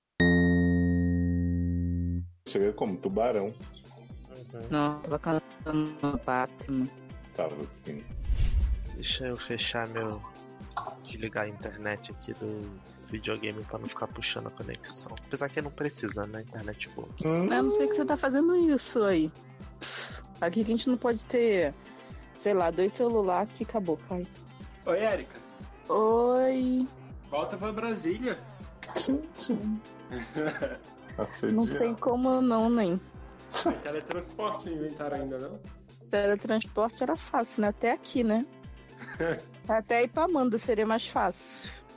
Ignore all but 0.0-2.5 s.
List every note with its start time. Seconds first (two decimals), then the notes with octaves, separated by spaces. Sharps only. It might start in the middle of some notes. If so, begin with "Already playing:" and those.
0.20 F2 A#6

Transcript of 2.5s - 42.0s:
chega como tubarão. Uhum. Não, tava cantando Batman. Tava assim. Deixa eu fechar meu. Desligar a internet aqui do videogame pra não ficar puxando a conexão. Apesar que não precisa, né? Internet boa. Hum, Eu não sei que você tá fazendo isso aí. Aqui que a gente não pode ter, sei lá, dois celulares que acabou, cai. Oi, Érica. Oi. Volta pra Brasília. Não assediar. tem como não, nem. Teletransporte não inventaram ainda, não? Teletransporte era fácil, né? Até aqui, né? Até ir pra Amanda seria mais fácil.